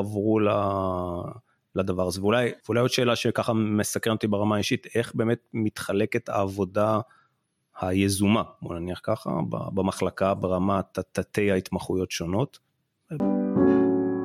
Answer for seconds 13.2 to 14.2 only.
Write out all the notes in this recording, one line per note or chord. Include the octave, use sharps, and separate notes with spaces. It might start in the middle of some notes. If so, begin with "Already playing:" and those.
Already playing: G3 B3 D4 G4
A2 F#3 C#4